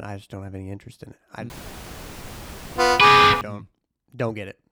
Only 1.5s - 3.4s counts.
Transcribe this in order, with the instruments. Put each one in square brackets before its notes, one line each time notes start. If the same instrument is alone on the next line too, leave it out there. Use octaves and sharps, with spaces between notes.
[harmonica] B3 F4
[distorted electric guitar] C4 B4 [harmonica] G#4 [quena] D6